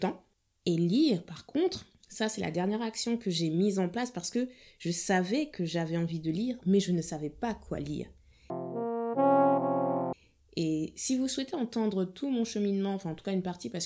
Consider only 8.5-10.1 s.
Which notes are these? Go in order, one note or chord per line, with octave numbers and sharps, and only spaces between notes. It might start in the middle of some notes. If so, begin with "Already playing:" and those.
Already playing: C3 F3
A#3
C3 F3 C#4
C#4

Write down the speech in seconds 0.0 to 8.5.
temps. Et lire, par contre, ça c'est la dernière action que j'ai mise en place parce que je savais que j'avais envie de lire, mais je ne savais pas quoi lire.